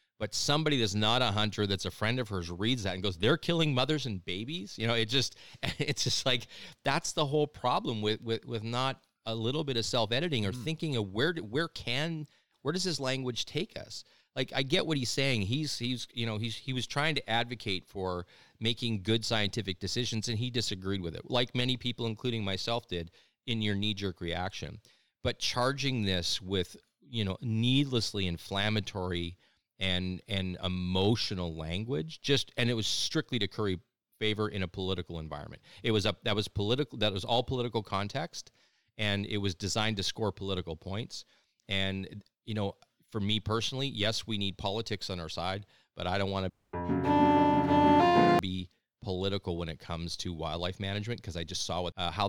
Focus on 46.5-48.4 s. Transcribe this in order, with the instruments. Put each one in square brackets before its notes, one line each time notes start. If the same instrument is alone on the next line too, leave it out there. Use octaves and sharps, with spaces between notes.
[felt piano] F2
C#3 F#3
[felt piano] F2 [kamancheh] D4
[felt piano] C#3 F#3
F2
C#3 F#3
[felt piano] F2 [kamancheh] D4
[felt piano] C#3 F#3
[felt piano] F2 [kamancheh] F4
[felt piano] D3 F3 G#3 B3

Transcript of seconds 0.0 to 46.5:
but somebody that's not a hunter, that's a friend of hers, reads that and goes, "They're killing mothers and babies." You know, it just it's just like that's the whole problem with with with not a little bit of self editing or mm. thinking of where where can where does this language take us like I get what he's saying. He's he's you know he's he was trying to advocate for making good scientific decisions, and he disagreed with it, like many people, including myself, did in your knee jerk reaction. But charging this with you know needlessly inflammatory and and emotional language, just and it was strictly to curry favor in a political environment. It was up that was political that was all political context, and it was designed to score political points. And you know for me personally, yes, we need politics on our side, but I don't want to